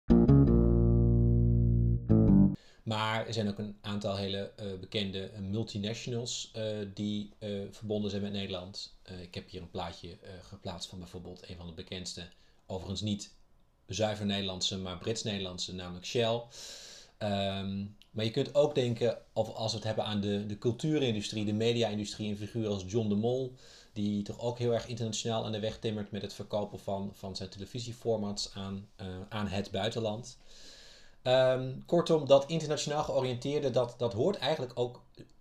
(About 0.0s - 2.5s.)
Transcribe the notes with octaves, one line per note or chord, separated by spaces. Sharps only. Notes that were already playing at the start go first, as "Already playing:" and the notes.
A#1 A#2
C#2 C#3
A#1 A#2
A1 A2
G1 G2